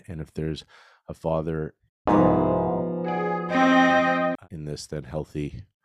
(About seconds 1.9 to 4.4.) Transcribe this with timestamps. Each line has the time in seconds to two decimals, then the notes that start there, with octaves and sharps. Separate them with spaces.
2.07 C2 G#2 F3 B3 D#4
3.05 F#4 G#4 D5
3.50 C4 D#5 G5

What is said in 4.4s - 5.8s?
in this, then healthy